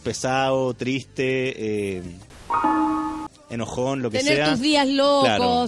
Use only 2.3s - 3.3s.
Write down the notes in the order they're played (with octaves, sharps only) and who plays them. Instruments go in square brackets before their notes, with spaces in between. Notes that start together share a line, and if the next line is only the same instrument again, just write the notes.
[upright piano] A#5 C#6 D#6
[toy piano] D#4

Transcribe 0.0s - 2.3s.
pesado, triste, eh,